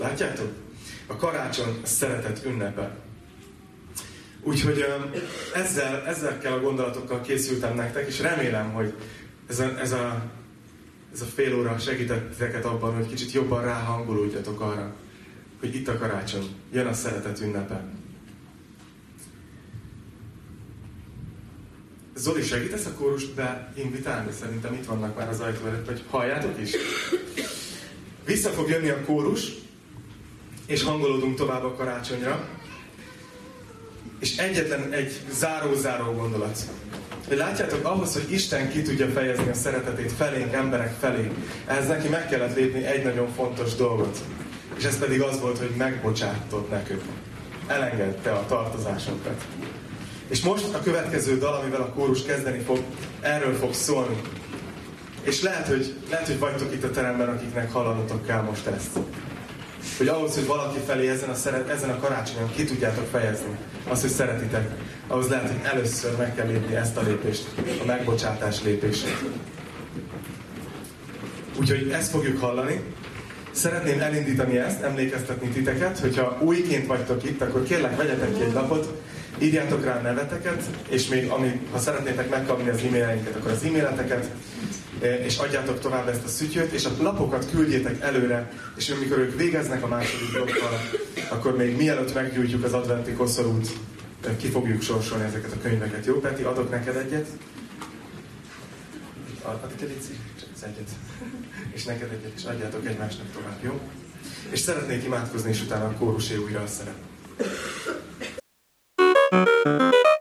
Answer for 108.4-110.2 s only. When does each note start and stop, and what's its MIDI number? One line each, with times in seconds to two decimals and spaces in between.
108.98 109.12 66
109.15 109.26 73
109.32 109.44 54
109.46 109.60 70
109.65 109.75 50
109.79 109.88 60
109.92 110.01 71
110.04 110.14 75